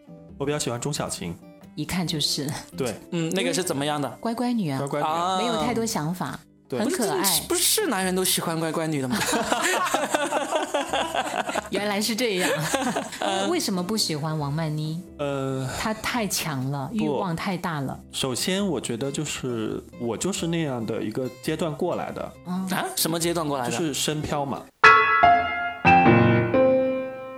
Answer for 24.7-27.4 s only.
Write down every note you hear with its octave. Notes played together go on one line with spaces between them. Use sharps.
C#6 E6 F6 G#6 B6 D#7
F5
F2 G5 E7
F#1 A#2
C4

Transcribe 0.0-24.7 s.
我比较喜欢钟小琴，一看就是。对，嗯，那个是怎么样的？乖乖女啊，乖乖女，没有太多想法，很可爱。不是是男人都喜欢乖乖女的吗？原来是这样。为什么不喜欢王曼妮？呃，她太强了，欲望太大了。首先，我觉得就是我就是那样的一个阶段过来的。啊？什么阶段过来的？就是深漂嘛。